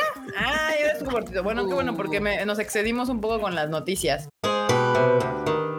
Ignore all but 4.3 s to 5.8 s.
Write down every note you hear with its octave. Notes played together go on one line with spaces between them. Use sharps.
G#3 G#4 C5
B2 G4 B4
C3
D2
D#3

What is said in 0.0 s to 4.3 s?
Ah, ya estuvo cortito. Bueno, qué bueno, porque me- nos excedimos un poco con las noticias.